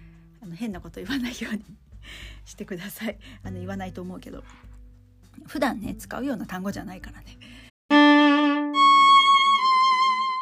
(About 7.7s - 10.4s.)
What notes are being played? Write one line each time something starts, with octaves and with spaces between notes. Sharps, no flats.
D4
C#6
C6